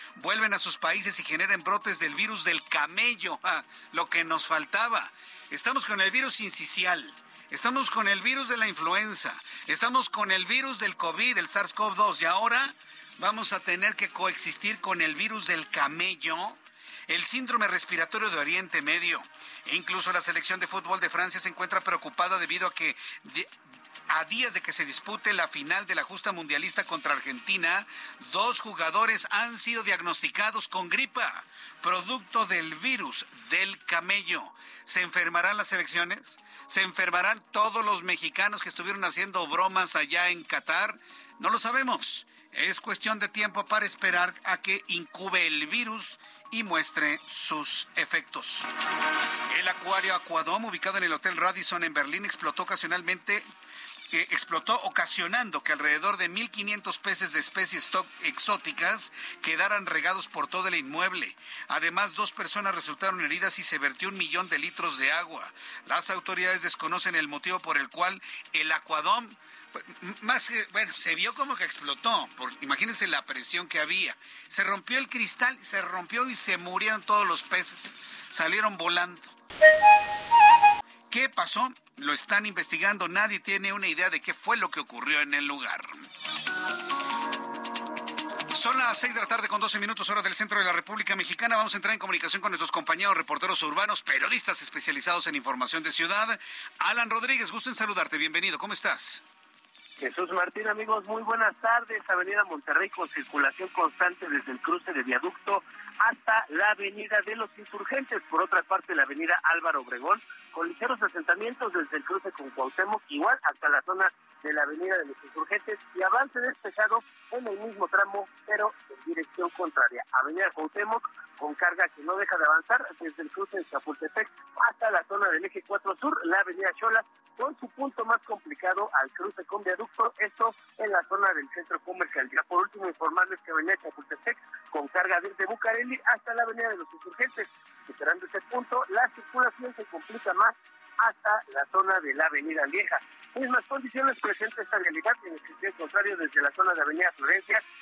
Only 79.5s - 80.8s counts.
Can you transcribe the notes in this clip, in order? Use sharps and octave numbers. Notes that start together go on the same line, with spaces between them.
D#5
G#5
A#5
G#5
A#5
G#5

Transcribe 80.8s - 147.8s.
¿Qué pasó? Lo están investigando. Nadie tiene una idea de qué fue lo que ocurrió en el lugar. Son las 6 de la tarde con 12 minutos hora del centro de la República Mexicana. Vamos a entrar en comunicación con nuestros compañeros reporteros urbanos, periodistas especializados en información de ciudad. Alan Rodríguez, gusto en saludarte. Bienvenido. ¿Cómo estás? Jesús Martín, amigos, muy buenas tardes. Avenida Monterrey con circulación constante desde el cruce de viaducto hasta la Avenida de los Insurgentes. Por otra parte, la Avenida Álvaro Obregón con ligeros asentamientos desde el cruce con Cuauhtémoc, igual hasta la zona de la Avenida de los Insurgentes y avance despejado en el mismo tramo, pero en dirección contraria. Avenida Cuauhtémoc con carga que no deja de avanzar desde el cruce de Chapultepec hasta la zona del eje 4 Sur, la Avenida Chola con su punto más complicado al cruce con viaducto, esto en la zona del centro comercial. Ya por último informarles que venía Chapultepec con carga desde Bucareli hasta la avenida de los insurgentes. Superando ese punto, la circulación se complica más hasta la zona de la avenida Vieja. Mismas condiciones presenta esta realidad en el sentido contrario desde la zona de avenida Florencia